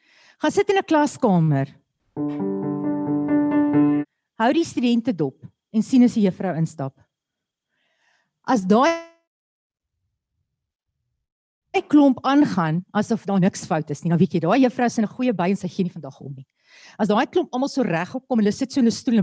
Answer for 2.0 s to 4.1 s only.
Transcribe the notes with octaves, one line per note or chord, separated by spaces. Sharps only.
D3
G3
D3
D4
D3
D4
D4
D3